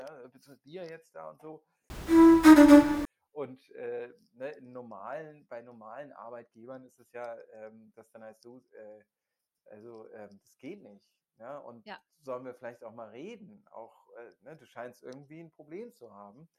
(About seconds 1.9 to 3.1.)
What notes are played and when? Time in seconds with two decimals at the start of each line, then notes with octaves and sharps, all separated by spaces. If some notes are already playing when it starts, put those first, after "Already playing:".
2.09 E4
2.44 D#4
2.56 D4
2.68 D4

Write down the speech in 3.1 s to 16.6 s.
Und äh, ne, normalen, bei normalen Arbeitgebern ist es ja, ähm, dass dann heißt so, äh, also ähm, das geht nicht. Ja, und ja. sollen wir vielleicht auch mal reden? Auch, äh, ne, du scheinst irgendwie ein Problem zu haben.